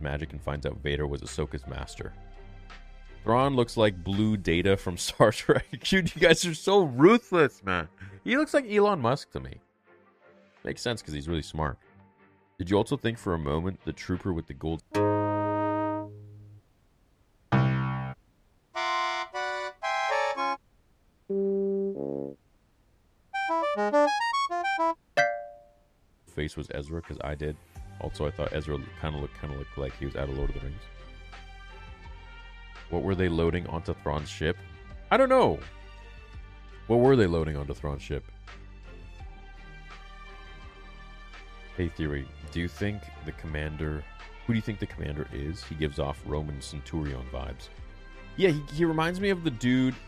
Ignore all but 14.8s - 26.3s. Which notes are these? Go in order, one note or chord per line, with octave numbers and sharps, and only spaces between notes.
G#2 D#4
C2
F4 E5 F#5 A#5 C6 D6
F#4 D5 F#5 B5
E5 G5 G#5 C6
A4 C#5 D5 G#5 A#5
C#4 F4 G#5 C#6
G3
C#2
G5
E4
D5
G#3
D4
G#5
A#5
C#6
F4
G5
E4
D5 F5 G6 B6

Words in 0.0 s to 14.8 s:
magic and finds out Vader was Ahsoka's master. Thrawn looks like blue data from Star Trek. Dude, you guys are so ruthless, man. He looks like Elon Musk to me. Makes sense because he's really smart. Did you also think for a moment the trooper with the gold